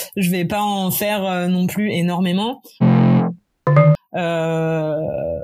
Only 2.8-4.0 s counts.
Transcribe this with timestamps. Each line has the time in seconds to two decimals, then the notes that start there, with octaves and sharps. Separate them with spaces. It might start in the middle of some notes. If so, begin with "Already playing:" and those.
Already playing: C3 F3 A3
3.67 D3
3.77 D#3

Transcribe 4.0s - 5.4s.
Euh,